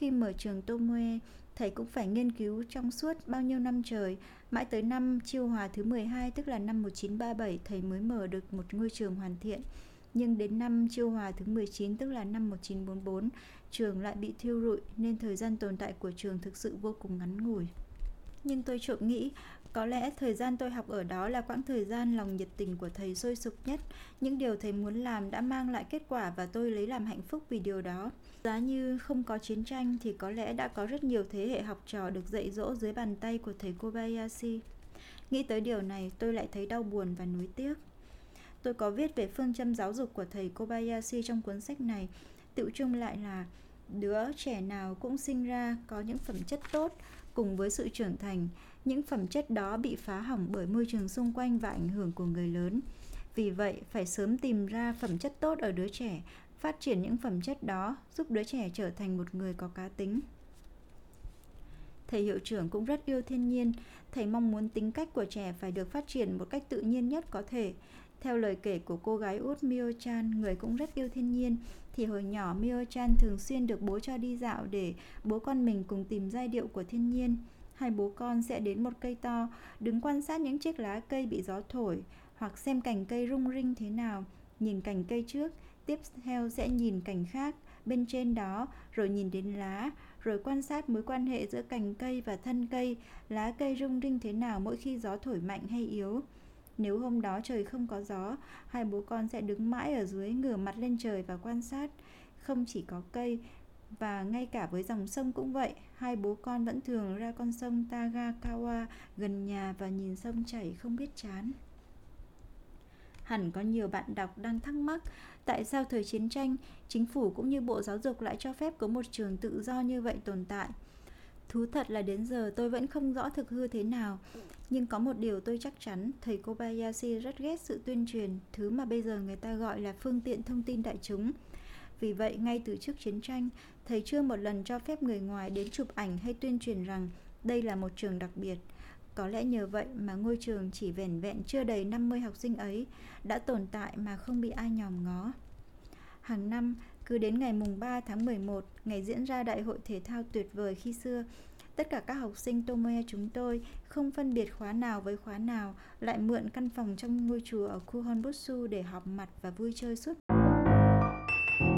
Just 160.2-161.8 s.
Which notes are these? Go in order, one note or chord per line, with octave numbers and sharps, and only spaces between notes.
A1
D4
G#1
D6
E7
E7
E1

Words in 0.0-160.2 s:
khi mở trường Tomoe, thầy cũng phải nghiên cứu trong suốt bao nhiêu năm trời. Mãi tới năm chiêu hòa thứ 12, tức là năm 1937, thầy mới mở được một ngôi trường hoàn thiện nhưng đến năm chiêu hòa thứ 19 tức là năm 1944, trường lại bị thiêu rụi nên thời gian tồn tại của trường thực sự vô cùng ngắn ngủi. Nhưng tôi trộm nghĩ, có lẽ thời gian tôi học ở đó là quãng thời gian lòng nhiệt tình của thầy sôi sục nhất. Những điều thầy muốn làm đã mang lại kết quả và tôi lấy làm hạnh phúc vì điều đó. Giá như không có chiến tranh thì có lẽ đã có rất nhiều thế hệ học trò được dạy dỗ dưới bàn tay của thầy Kobayashi. Nghĩ tới điều này, tôi lại thấy đau buồn và nuối tiếc. Tôi có viết về phương châm giáo dục của thầy Kobayashi trong cuốn sách này, tự chung lại là đứa trẻ nào cũng sinh ra có những phẩm chất tốt cùng với sự trưởng thành. Những phẩm chất đó bị phá hỏng bởi môi trường xung quanh và ảnh hưởng của người lớn. Vì vậy, phải sớm tìm ra phẩm chất tốt ở đứa trẻ, phát triển những phẩm chất đó, giúp đứa trẻ trở thành một người có cá tính. Thầy hiệu trưởng cũng rất yêu thiên nhiên. Thầy mong muốn tính cách của trẻ phải được phát triển một cách tự nhiên nhất có thể theo lời kể của cô gái út Mio Chan, người cũng rất yêu thiên nhiên, thì hồi nhỏ Mio Chan thường xuyên được bố cho đi dạo để bố con mình cùng tìm giai điệu của thiên nhiên. Hai bố con sẽ đến một cây to, đứng quan sát những chiếc lá cây bị gió thổi, hoặc xem cành cây rung rinh thế nào, nhìn cành cây trước, tiếp theo sẽ nhìn cành khác, bên trên đó, rồi nhìn đến lá, rồi quan sát mối quan hệ giữa cành cây và thân cây, lá cây rung rinh thế nào mỗi khi gió thổi mạnh hay yếu. Nếu hôm đó trời không có gió, hai bố con sẽ đứng mãi ở dưới ngửa mặt lên trời và quan sát. Không chỉ có cây, và ngay cả với dòng sông cũng vậy, hai bố con vẫn thường ra con sông Tagakawa gần nhà và nhìn sông chảy không biết chán. Hẳn có nhiều bạn đọc đang thắc mắc tại sao thời chiến tranh, chính phủ cũng như Bộ Giáo dục lại cho phép có một trường tự do như vậy tồn tại. Thú thật là đến giờ tôi vẫn không rõ thực hư thế nào, nhưng có một điều tôi chắc chắn, thầy Kobayashi rất ghét sự tuyên truyền, thứ mà bây giờ người ta gọi là phương tiện thông tin đại chúng. Vì vậy, ngay từ trước chiến tranh, thầy chưa một lần cho phép người ngoài đến chụp ảnh hay tuyên truyền rằng đây là một trường đặc biệt. Có lẽ nhờ vậy mà ngôi trường chỉ vẻn vẹn chưa đầy 50 học sinh ấy đã tồn tại mà không bị ai nhòm ngó. Hàng năm, cứ đến ngày mùng 3 tháng 11, ngày diễn ra đại hội thể thao tuyệt vời khi xưa, tất cả các học sinh Tomoe chúng tôi không phân biệt khóa nào với khóa nào lại mượn căn phòng trong ngôi chùa ở khu Honbutsu để họp mặt và vui chơi suốt